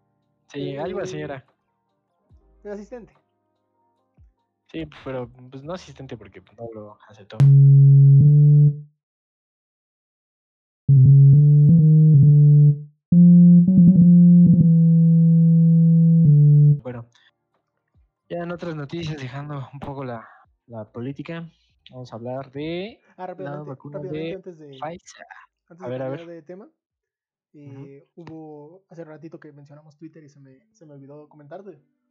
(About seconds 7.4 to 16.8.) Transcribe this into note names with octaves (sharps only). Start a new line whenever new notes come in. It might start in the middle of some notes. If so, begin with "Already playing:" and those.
Already playing: C#3
D3
C#3
C3
C#3
D3
E3
D#3
C#3
D3
F3
F#3
F3
F#3
E3
F3
E3
F3
E3
D3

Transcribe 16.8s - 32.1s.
Bueno, ya en otras noticias, dejando un poco la, la política, vamos a hablar de Ah, rápidamente, vacuna rápidamente de antes de. Pfizer. Antes A de ver, a ver. de tema, eh, hubo hace ratito que mencionamos Twitter y se me, se me olvidó comentarte.